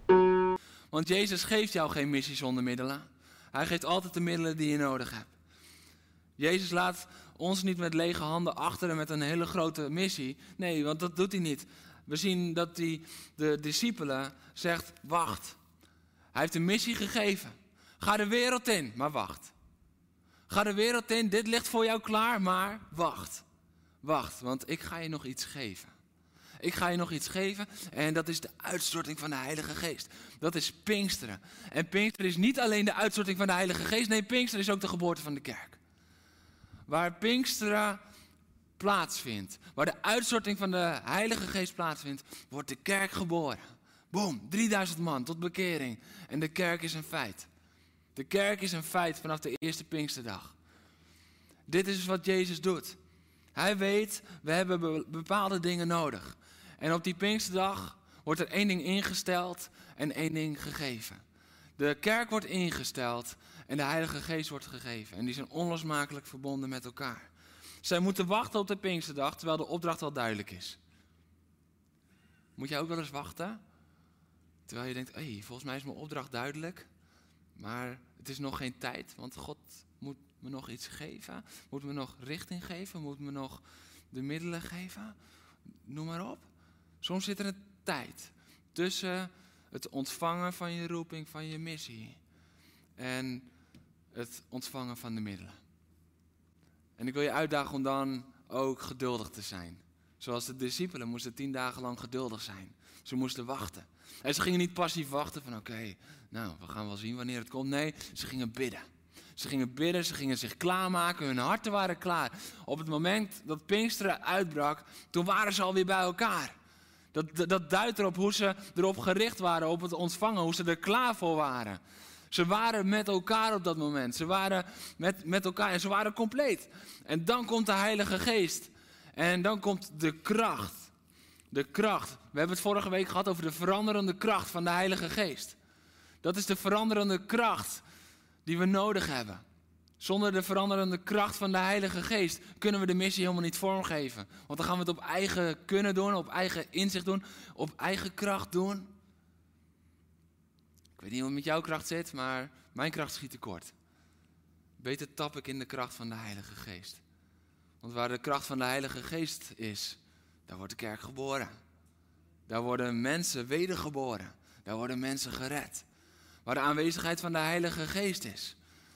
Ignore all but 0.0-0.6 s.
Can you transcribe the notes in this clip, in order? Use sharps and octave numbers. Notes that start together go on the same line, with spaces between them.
F#3